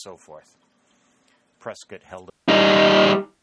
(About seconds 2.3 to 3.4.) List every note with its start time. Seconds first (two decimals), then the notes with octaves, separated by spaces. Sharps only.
2.49 G3 D#4